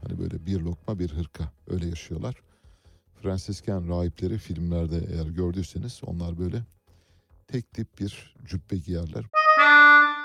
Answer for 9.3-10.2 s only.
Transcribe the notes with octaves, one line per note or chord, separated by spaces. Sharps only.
D#5
D#5
D4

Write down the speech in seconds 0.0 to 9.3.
Hani böyle bir lokma bir hırka öyle yaşıyorlar. Fransisken rahipleri filmlerde eğer gördüyseniz onlar böyle tek tip bir cübbe giyerler.